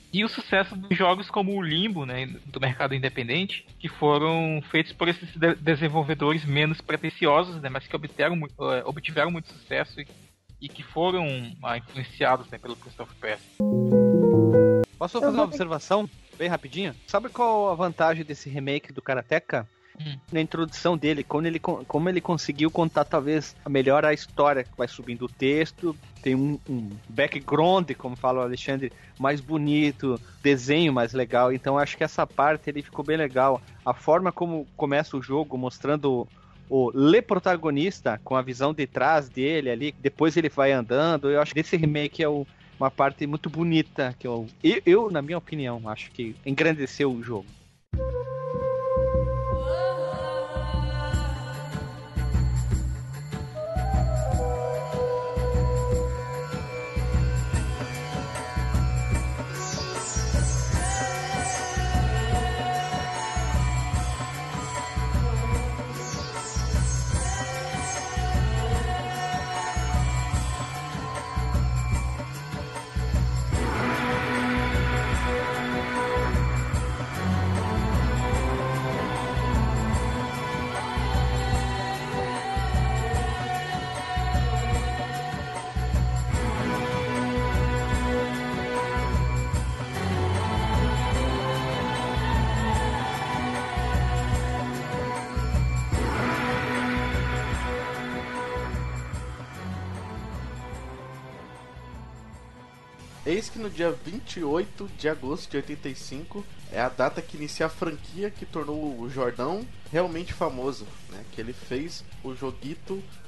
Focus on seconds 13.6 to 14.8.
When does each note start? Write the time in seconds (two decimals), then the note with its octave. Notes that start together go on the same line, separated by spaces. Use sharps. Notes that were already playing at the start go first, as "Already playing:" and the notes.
Already playing: G#3 C5
13.72 B2
13.92 G#3 B4
14.13 F3
14.22 A#4
14.33 A2
14.53 A2 B4